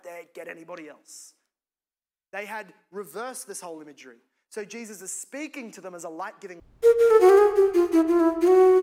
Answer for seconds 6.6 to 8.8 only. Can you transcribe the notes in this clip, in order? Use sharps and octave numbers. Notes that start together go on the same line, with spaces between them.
A#4
A#4
A4
F#4
G4
G#4
G4
F4
E4
F4
E4
F4
F#4